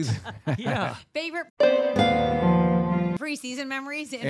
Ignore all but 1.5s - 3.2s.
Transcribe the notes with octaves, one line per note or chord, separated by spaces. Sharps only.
B3 C4 C5 D5
D#2 A#2 B3 F5
F3
G3 F4